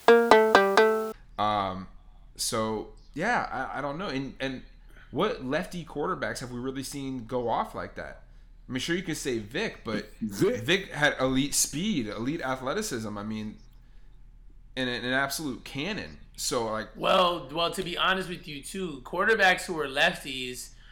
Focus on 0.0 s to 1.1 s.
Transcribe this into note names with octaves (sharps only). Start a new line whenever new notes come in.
A#3
A3
G3
A3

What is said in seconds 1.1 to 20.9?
Um, so yeah, I, I don't know. And and what lefty quarterbacks have we really seen go off like that? I mean, sure you can say Vic, but Vic. Vic had elite speed, elite athleticism. I mean, and an, an absolute cannon. So like, Well, well, to be honest with you, too, quarterbacks who are lefties.